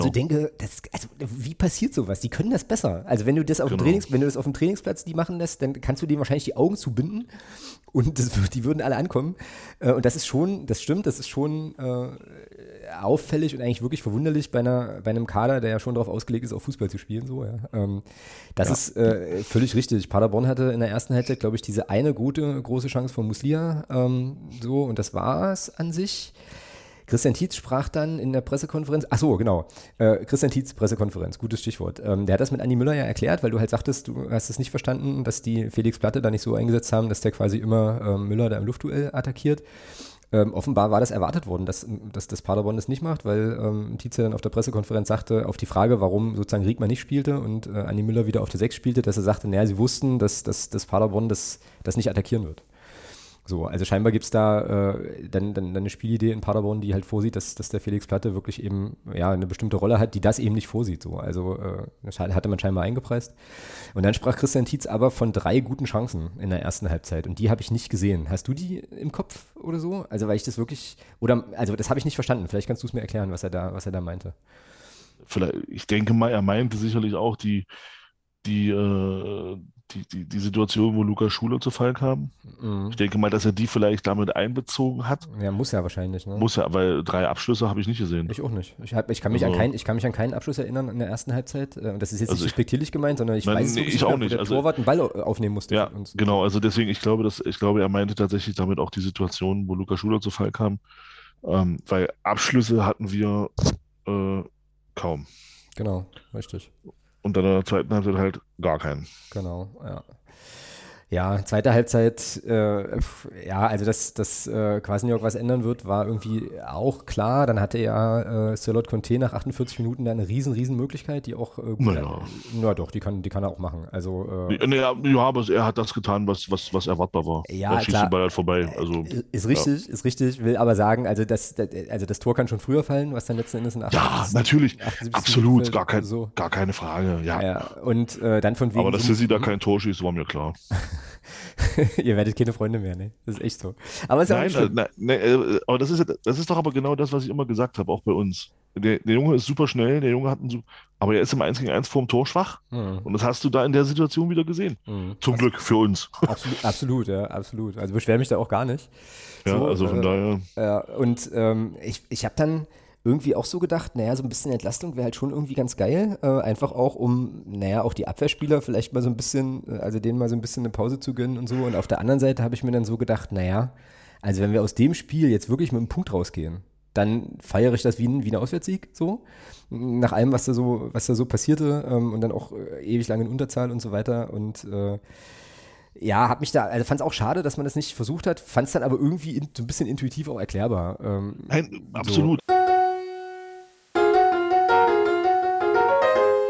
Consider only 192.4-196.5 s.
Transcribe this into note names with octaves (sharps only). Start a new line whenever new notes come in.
F#4
F#4
F4 G#4
F#4
F4
F#4
F#4 A#4
F4 G#4
F4
F#4
F#4
F4 G#4
F#4 A#4
A#4 C#5
C5 D#5
G#4 C5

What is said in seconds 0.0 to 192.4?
dann so denke, das, also wie passiert sowas? Die können das besser. Also wenn du das auf genau. dem Trainings, wenn du das auf dem Trainingsplatz die machen lässt, dann kannst du denen wahrscheinlich die Augen zubinden und das, die würden alle ankommen. Äh, und das ist schon, das stimmt, das ist schon äh, auffällig und eigentlich wirklich verwunderlich bei, einer, bei einem Kader, der ja schon darauf ausgelegt ist, auf Fußball zu spielen. So, ja. Ähm, das ja. ist äh, völlig richtig. Paderborn hatte in der ersten Halbzeit, glaube ich, diese eine gute große Chance von Muslia. Ähm, so, und das war es an sich. Christian Tietz sprach dann in der Pressekonferenz, ach so, genau, äh, Christian Tietz Pressekonferenz, gutes Stichwort. Ähm, der hat das mit Andi Müller ja erklärt, weil du halt sagtest, du hast es nicht verstanden, dass die Felix Platte da nicht so eingesetzt haben, dass der quasi immer ähm, Müller da im Luftduell attackiert. Ähm, offenbar war das erwartet worden, dass, dass das Paderborn das nicht macht, weil ähm, Tietze dann auf der Pressekonferenz sagte, auf die Frage, warum sozusagen Riegmann nicht spielte und äh, Andi Müller wieder auf der 6 spielte, dass er sagte, naja, sie wussten, dass, dass, dass Paderborn das, das nicht attackieren wird. So, also scheinbar gibt es da äh, dann, dann, dann eine Spielidee in Paderborn, die halt vorsieht, dass, dass der Felix Platte wirklich eben ja eine bestimmte Rolle hat, die das eben nicht vorsieht. So. Also äh, hatte man scheinbar eingepreist. Und dann sprach Christian Tietz aber von drei guten Chancen in der ersten Halbzeit und die habe ich nicht gesehen. Hast du die im Kopf oder so? Also weil ich das wirklich, oder also das habe ich nicht verstanden. Vielleicht kannst du es mir erklären, was er da, was er da meinte. Vielleicht, ich denke mal, er meinte sicherlich auch die, die, äh, die, die, die Situation, wo Lukas Schuler zu Fall kam. Mhm. Ich denke mal, dass er die vielleicht damit einbezogen hat. Ja, muss ja wahrscheinlich. Ne? Muss ja, weil drei Abschlüsse habe ich nicht gesehen. Ich auch nicht. Ich, hab, ich, kann mich also, an kein, ich kann mich an keinen Abschluss erinnern in der ersten Halbzeit. Und das ist jetzt also nicht respektierlich gemeint, sondern ich nein, weiß, nee, ich nicht, auch nicht. der also, Torwart einen Ball aufnehmen musste. Ja, genau. Also deswegen, ich glaube, dass, ich glaube, er meinte tatsächlich damit auch die Situation, wo Lukas Schuler zu Fall kam. Ähm, weil Abschlüsse hatten wir äh, kaum. Genau, richtig. Und dann in der zweiten Halbzeit halt gar keinen. Genau, ja. Ja, zweite Halbzeit, äh, ja, also dass, dass äh, Quasniok was ändern wird, war irgendwie auch klar. Dann hatte ja äh, Sirlot Conte nach 48 Minuten da eine riesen, riesen Möglichkeit, die auch, äh, naja. na doch, die kann, die kann er auch machen. Also, äh, naja, ja, aber er hat das getan, was, was, was erwartbar war. Ja, er schießt klar. den Ball halt vorbei. Also, ist richtig, ja. ist richtig, will aber sagen, also das, also das Tor kann schon früher fallen, was dann letzten Endes in 78, Ja, natürlich, absolut, gar, kein, so. gar keine Frage, ja. ja und äh, dann von wegen. Aber dass Sissi da kein Tor schießt, war mir klar. Ihr werdet keine Freunde mehr, ne? Das ist echt so. Aber ist nein, äh, nein, nein, äh, aber das ist, das ist doch aber genau das, was ich immer gesagt habe, auch bei uns. Der, der Junge ist super schnell, der Junge hat einen, aber er ist im 1 gegen 1 vorm Tor schwach. Mhm. Und das hast du da in der Situation wieder gesehen. Mhm. Zum Glück für uns. Absolut, absolut, ja, absolut. Also beschwer mich da auch gar nicht. Ja, so, also von äh, daher. Äh, und ähm, ich, ich habe dann irgendwie auch so gedacht, naja, so ein bisschen Entlastung wäre halt schon irgendwie ganz geil. Äh, einfach auch, um, naja, auch die Abwehrspieler vielleicht mal so ein bisschen, äh, also denen mal so ein bisschen eine Pause zu gönnen und so. Und auf der anderen Seite habe ich mir dann so gedacht, naja, also wenn wir aus dem Spiel jetzt wirklich mit einem Punkt rausgehen, dann feiere ich das wie ein, wie Auswärtssieg, so. Nach allem, was da so, was da so passierte ähm, und dann auch äh, ewig lange in Unterzahl und so weiter. Und äh, ja, hab mich da, also fand es auch schade, dass man das nicht versucht hat, fand es dann aber irgendwie in, so ein bisschen intuitiv auch erklärbar. Ähm, Nein, absolut.